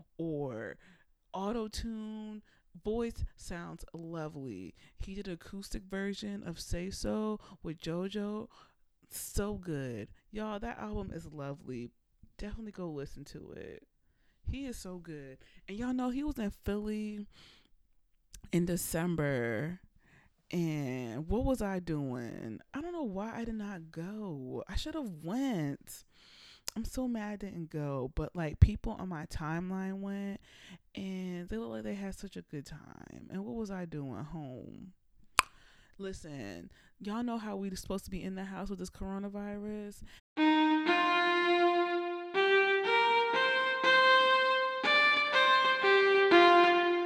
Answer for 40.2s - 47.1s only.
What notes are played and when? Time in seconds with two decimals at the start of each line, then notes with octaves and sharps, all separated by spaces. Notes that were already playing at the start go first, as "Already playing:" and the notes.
40.37 D#4
40.87 F4
42.35 G4
42.84 A#4
43.34 C5
43.83 C5
44.83 D5
45.33 C5
45.82 G4
46.31 F4